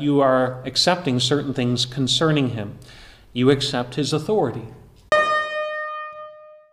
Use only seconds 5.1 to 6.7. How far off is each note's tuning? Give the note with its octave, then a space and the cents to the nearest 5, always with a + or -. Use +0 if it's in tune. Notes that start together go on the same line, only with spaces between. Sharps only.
D#5 -35